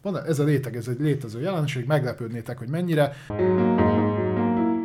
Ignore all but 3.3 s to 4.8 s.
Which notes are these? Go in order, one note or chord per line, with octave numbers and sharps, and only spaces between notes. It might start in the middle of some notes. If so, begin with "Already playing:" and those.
Already playing: G#2
F#3
A#3
G#2
G#2
F#3
A#3
E4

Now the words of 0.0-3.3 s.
Van, ez a réteg, ez egy létező jelenség, meglepődnétek, hogy mennyire.